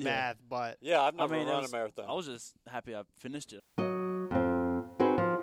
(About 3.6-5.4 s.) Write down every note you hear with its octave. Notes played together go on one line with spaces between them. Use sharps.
F#3 D#5
F2 C4
C4 D#4 F#4 G#4 B4
F3